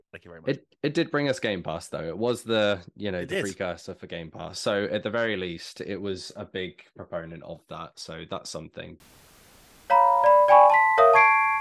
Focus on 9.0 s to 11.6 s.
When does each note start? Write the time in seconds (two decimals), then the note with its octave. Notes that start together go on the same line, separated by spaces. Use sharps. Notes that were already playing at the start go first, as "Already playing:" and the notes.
9.90 C#5 F5 A#5 B5
10.24 D5 B5
10.48 D5 G5 G#5 B5 C#6
10.70 A5 C6 B6
10.98 A#4 C#5 E5 F5 D#6
11.13 A5 C#6 G#6 C7 D7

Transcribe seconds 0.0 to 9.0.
Thank you very much. It it did bring us Game Pass though. It was the you know It the did. precursor for Game Pass. So at the very least, it was a big proponent of that. So that's something.